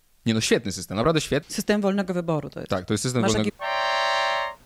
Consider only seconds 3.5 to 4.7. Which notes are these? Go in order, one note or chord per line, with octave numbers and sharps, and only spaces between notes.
C#5 D5 E5 G5 A#5 C6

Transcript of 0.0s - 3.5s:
Nie no, świetny system, naprawdę świetny. System wolnego wyboru to jest. Tak, to jest system masz wolnego...